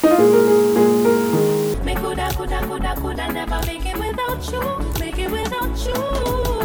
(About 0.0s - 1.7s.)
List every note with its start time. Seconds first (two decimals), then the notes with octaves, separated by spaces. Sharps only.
0.03 D#4
0.11 F4
0.18 A#2 G#3 G#4
0.33 A#4
0.47 G#4
0.76 A#2 G#3 G#4
1.05 A#4
1.33 D#3 G#3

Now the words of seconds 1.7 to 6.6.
Me coulda coulda coulda coulda never make it without you. Make it without you.